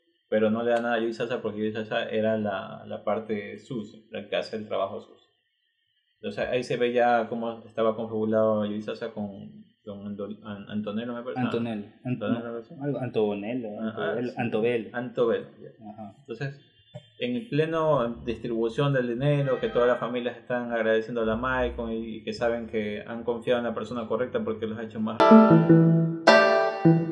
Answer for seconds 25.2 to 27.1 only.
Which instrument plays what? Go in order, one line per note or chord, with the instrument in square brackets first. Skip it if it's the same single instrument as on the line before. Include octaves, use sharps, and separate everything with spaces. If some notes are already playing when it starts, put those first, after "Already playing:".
Already playing: [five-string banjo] G3 E4 A4 D5
[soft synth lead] A3
E3
E3
[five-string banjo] A3 G4 D5
[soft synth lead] E3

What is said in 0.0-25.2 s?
pero no le da nada a Sasa porque Sasa era la, la parte sucia, la que hace el trabajo sucio. Entonces ahí se ve ya cómo estaba Joey Sasa con, con Ando- An- Antonello, me parece. Antonello. Antonello. Ah, Antobello. sí. Antobello. Antobello, ya. Ajá. Entonces, en el pleno distribución del dinero, que todas las familias están agradeciendo a la Michael y que saben que han confiado en la persona correcta porque los ha hecho más